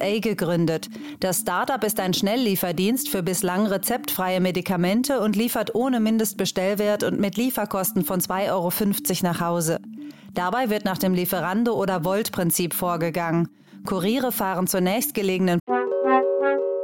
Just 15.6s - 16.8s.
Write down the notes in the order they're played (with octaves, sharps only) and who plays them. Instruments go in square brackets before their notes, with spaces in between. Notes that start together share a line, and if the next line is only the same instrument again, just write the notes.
[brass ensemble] B3 [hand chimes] G4
[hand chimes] A#4 C#5
[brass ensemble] C4 [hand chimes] G4
[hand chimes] A#4 C#5
[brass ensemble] C#4 [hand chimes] G4
[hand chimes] A#4 C#5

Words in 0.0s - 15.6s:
A gegründet. Das Startup ist ein Schnelllieferdienst für bislang rezeptfreie Medikamente und liefert ohne Mindestbestellwert und mit Lieferkosten von 2,50 Euro nach Hause. Dabei wird nach dem Lieferando- oder Volt-Prinzip vorgegangen. Kuriere fahren zur nächstgelegenen